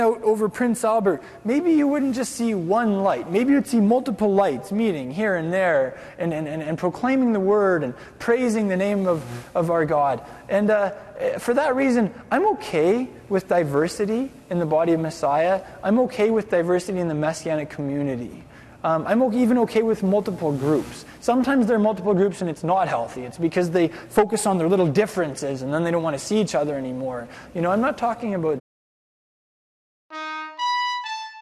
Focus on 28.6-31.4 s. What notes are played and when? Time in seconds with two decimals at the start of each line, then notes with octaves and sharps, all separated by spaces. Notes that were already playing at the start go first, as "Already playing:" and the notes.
30.11 D#4
30.58 B5
31.03 A5